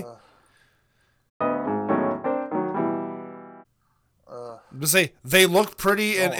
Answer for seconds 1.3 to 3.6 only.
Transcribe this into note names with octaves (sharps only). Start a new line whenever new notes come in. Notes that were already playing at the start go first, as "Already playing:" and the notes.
D2 B3 D#5 D#6
G#1 G#2
E2 A2 D#3 F#3 G#3 C#4
C4 D4 A#4 C5
D#3 F#3
B2 E3 G3